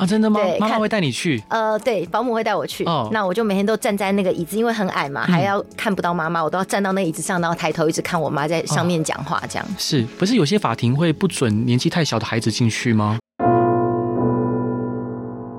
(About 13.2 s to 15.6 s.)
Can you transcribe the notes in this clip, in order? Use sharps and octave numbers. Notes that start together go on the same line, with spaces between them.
B1 A2 G3 B3 F4
B1 A2 G3 B3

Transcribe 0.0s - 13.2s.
真的吗？妈妈会带你去？呃，对，保姆会带我去。哦，那我就每天都站在那个椅子，因为很矮嘛，还要看不到妈妈，我都要站到那椅子上，然后抬头一直看我妈在上面讲话。这样是不是有些法庭会不准年纪太小的孩子进去吗？